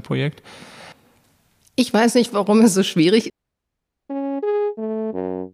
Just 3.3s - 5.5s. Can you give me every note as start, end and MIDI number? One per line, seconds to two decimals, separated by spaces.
4.10 4.41 61
4.42 4.69 68
4.78 5.12 57
5.13 5.43 42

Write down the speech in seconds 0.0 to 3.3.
Projekt? Ich weiß nicht, warum es so schwierig